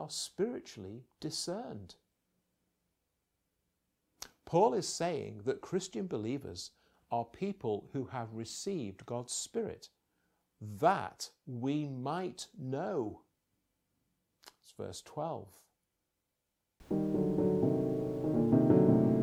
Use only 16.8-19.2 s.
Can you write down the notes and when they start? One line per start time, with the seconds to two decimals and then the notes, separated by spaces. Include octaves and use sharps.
16.91 D#3 G3
17.14 D3 F#3
17.38 D3 F#3
17.62 C3 D#3
18.24 D#3
18.34 A#2 D3
18.52 C3 D#3
18.70 D3 F#3
18.88 A2 C3